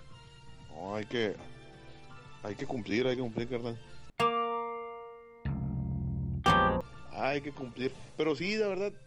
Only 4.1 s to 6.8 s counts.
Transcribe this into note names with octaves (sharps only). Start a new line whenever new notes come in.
A#3 F5 A#5 D6
F1 C#2
A#1 F2 F3 F#3 G#3 B3 G4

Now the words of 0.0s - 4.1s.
No, hay que hay que cumplir, hay que cumplir, carnal.